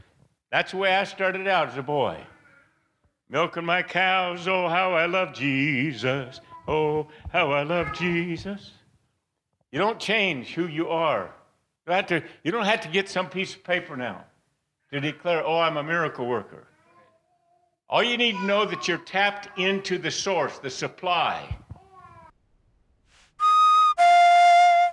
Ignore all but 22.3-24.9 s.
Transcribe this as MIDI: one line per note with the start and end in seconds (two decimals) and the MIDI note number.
23.41 23.91 87
23.98 24.85 77